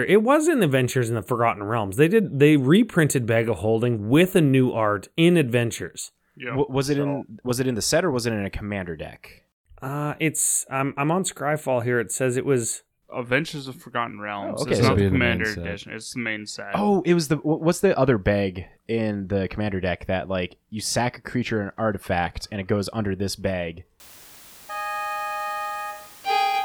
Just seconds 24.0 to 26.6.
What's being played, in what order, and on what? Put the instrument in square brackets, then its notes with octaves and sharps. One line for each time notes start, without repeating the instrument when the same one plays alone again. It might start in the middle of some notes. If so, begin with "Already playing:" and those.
[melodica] D#5 G#5
[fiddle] G#4 G5